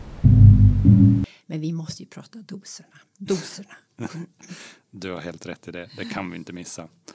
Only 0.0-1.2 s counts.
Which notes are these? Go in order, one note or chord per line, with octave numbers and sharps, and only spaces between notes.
G1 G#2 C3 B3
A2 G3 C#4